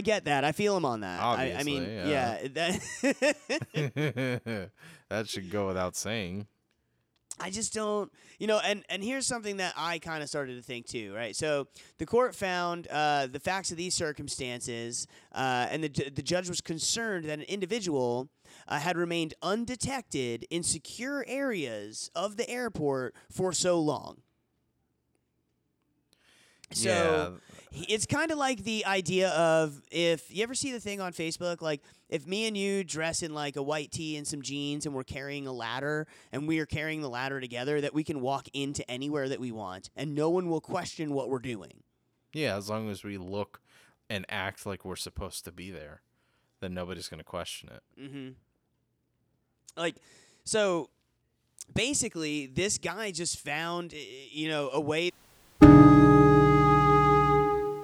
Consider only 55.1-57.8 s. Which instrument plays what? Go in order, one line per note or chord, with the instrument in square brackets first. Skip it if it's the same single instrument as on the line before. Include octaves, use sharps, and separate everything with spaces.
[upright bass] B1 D3 [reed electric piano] D4 D#4 [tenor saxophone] G#4